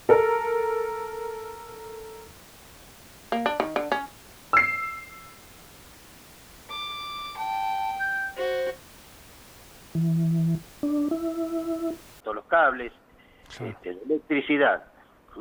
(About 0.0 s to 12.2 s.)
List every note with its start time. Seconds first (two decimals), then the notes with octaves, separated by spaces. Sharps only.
0.09 A4 A#4
3.32 A#3
3.46 D4
3.60 D#3
3.76 D3
3.92 C#4
4.53 E6 C7
6.70 D6
7.37 G5 A5
8.00 G6
8.37 F#4 C5
9.95 E3
10.83 D4
11.11 E4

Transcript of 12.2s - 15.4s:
todos los cables. Este, electricidad,